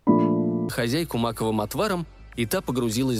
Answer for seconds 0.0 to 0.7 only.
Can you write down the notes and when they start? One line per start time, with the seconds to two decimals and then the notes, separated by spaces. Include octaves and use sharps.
0.07 A#2 F3 A3 D4 B5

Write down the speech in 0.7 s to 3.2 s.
хозяйку маковым отваром, и та погрузилась